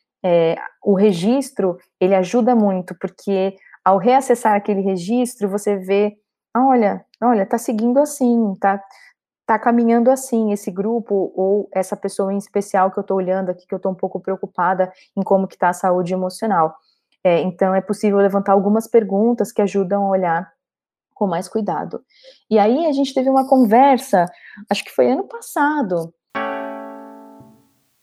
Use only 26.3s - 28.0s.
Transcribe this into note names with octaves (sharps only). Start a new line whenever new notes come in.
A3 C#4 G4 C#5 F#5